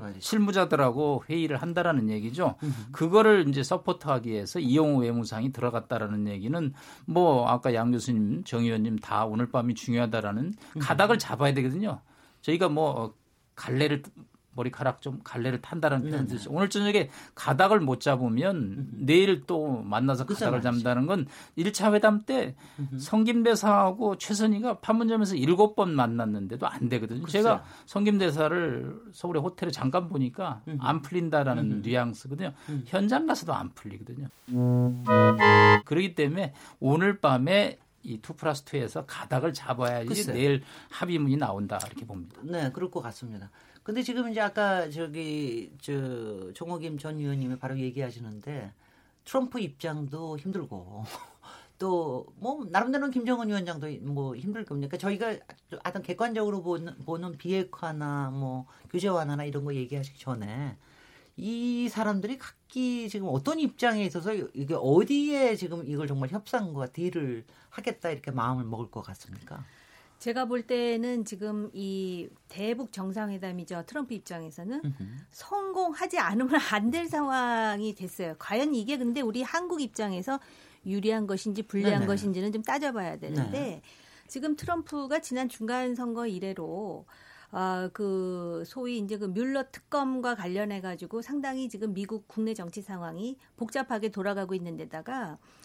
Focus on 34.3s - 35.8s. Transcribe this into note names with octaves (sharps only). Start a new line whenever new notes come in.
B2
A2 B4 D#5
G#2 G#4 A#4 A5 B5 C6